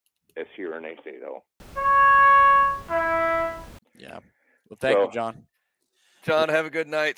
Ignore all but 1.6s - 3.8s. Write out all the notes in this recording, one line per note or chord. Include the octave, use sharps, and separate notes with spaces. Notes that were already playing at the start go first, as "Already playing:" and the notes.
C#5
E4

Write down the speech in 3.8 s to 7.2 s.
Yeah. Well, thank So- you, John. John, have a good night.